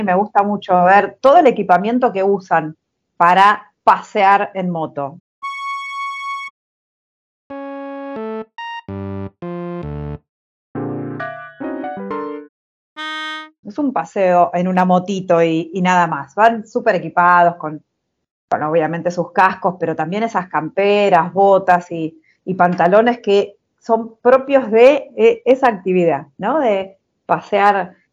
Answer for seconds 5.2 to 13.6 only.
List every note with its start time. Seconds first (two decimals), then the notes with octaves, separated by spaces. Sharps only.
5.43 C#6
7.50 C#4
8.16 A3
8.58 A#5
8.89 G2
9.42 F3
9.83 D2
10.75 A#2 D3 C4 G4 G#4
11.20 E5 F5 D6 F#6 G#6 A#6
11.60 C4 C#4 D#4 E4 F#4 D#5
11.83 D5 F#5
11.97 G3 B4
12.10 D4 A4 A#4 C6
12.98 D#4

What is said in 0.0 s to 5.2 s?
me gusta mucho ver todo el equipamiento que usan para pasear en moto.